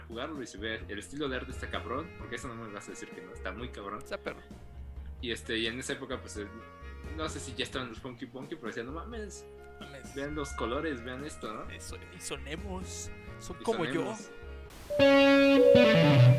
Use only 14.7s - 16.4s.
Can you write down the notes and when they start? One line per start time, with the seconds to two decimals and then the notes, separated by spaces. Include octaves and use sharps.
14.90 D5
14.99 C#4 C#5
15.57 B4
15.65 C#5
15.75 B3 D5
15.85 A3
15.95 E3
16.04 D3
16.11 C#3
16.18 B2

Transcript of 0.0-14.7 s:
jugarlo y se ve, el estilo de arte está cabrón, porque eso no me vas a decir que no, está muy cabrón. Sea, perro. Y, este, y en esa época, pues, no sé si ya estaban los Funky Punky, pero decían, no mames, Mames. vean los colores, vean esto, ¿no? Eso- y. Son Y como yo.